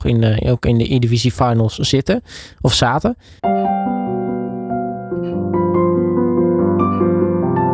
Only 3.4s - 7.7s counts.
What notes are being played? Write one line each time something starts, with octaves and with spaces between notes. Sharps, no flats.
G3 F5
G3 G5
B3
B2
B3
B2
B2 F5
B2
F3
G2
F3 B5
F3 C6
B3
B3
F3
G2
B3 D6
F3
F3
C3
A5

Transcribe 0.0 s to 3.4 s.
in de, ook in de E-Divisie Finals zitten of zaten.